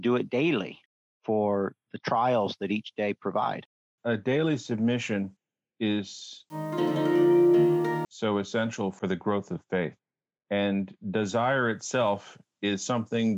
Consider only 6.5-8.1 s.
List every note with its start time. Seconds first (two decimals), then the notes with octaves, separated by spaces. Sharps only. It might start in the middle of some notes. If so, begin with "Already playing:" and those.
Already playing: D#3 G#3 D4 D#4
6.72 F4
6.78 D3 F3 A#3 D#4
6.87 D4
6.96 D#4
7.05 A#4
7.15 D5
7.54 D#3 A#3 D4
7.84 A#4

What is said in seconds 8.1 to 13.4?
so essential for the growth of faith. And desire itself is something